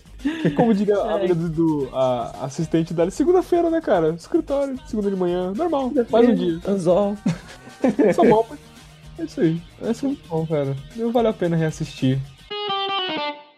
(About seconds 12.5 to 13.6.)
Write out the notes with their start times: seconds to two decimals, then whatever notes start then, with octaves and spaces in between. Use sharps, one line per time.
12.51 G#4
12.70 G4
12.89 G4
12.98 F#4
13.09 D#4
13.17 D4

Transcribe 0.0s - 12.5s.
hora. Como diria a É. amiga do, do- a assistente dela, segunda-feira, né, cara? Escritório, segunda de manhã, normal, mais um dia. Anzol. Só bom, mas é isso aí. Esse é muito bom, cara. Não vale a pena reassistir.